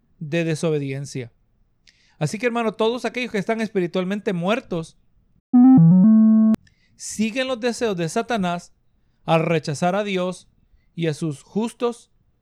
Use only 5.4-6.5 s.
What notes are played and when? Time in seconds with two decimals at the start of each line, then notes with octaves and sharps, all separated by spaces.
5.53 B3
5.64 C4
5.77 E3
5.91 F#3
6.04 A3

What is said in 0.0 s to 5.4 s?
de desobediencia. Así que hermano, todos aquellos que están espiritualmente muertos